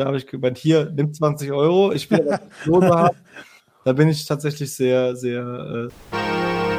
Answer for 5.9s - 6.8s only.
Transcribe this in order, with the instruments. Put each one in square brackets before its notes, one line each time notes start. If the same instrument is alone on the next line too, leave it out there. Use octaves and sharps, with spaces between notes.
[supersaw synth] G#2 F3 A#4 G5 C#6 E7